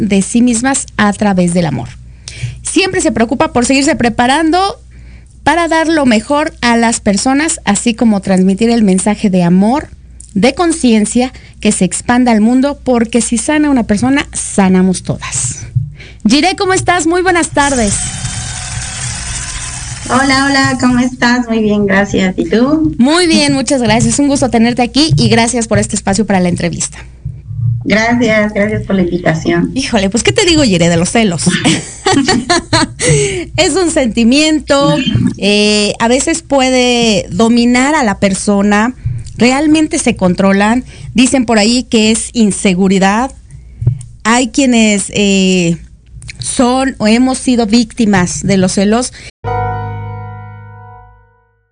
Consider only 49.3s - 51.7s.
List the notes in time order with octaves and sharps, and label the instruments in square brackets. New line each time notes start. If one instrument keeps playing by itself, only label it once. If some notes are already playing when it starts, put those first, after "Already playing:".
[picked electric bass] G#1 [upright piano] A#4 B4 F#5